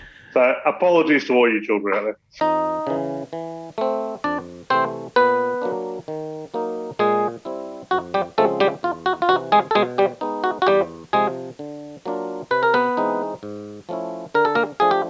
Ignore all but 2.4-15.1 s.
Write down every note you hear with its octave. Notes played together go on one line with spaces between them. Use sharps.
F2 D#4 D#5
C#3 E3
E3
A3 C4
F2 D4 D5
C3 E3 A3 C4 C5
A#2 B3 B4
F#3 A#3 D4
D#3
F#3 A#3 D#4
A#2 G#3 G#4
G3 C4 E4
F2 F#4
G3 G4
C#3 F3 G#3 A3 C4 A4
G3 G4
E2 F4
F#4
F4
C3 E3 F#4
G#3 G#4
A4
B2 G#3 G#4
G3 G4
G#3 B3 D#4
F#4
F#4
E2 G3 G4
C3 F3 G#3 G#4
D3
F#3 A#3 D4 F4
C3 B4
A#4
B3 B4
E3 G#3 C4 D#4
G#2
F3 A3 C#4 E4
D3 A#4
A4
A#3 A#4
F3 A3 D4 G#4
G4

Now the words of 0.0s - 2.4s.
So apologies to all you children out there.